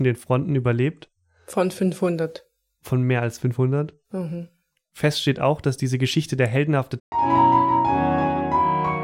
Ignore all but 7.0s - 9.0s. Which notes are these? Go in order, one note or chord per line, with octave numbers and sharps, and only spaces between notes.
A#5
B2 F#3 C#4 E4 G#5
B5
A#5
B5
A#5
E2 D#3 F#3 C#4 F#4 G#5
G#5
D#3 F#3 A#3 B5
C#6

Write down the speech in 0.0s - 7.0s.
den Fronten überlebt. Von 500. Von mehr als 500. Mhm. Fest steht auch, dass diese Geschichte der heldenhafte